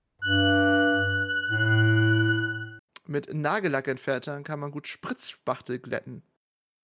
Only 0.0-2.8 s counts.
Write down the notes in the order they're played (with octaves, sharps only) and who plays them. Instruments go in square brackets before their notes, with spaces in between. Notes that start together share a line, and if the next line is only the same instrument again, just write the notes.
[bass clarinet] G2 [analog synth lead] F#6
[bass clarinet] A2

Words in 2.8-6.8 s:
Mit Nagellackentfertern kann man gut Spritzspachtel glätten.